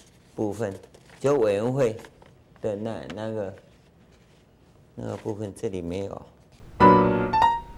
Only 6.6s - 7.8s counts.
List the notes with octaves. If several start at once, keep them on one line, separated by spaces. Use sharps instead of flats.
B1 A#2 F#3 B3 D4 B5
A5
A#5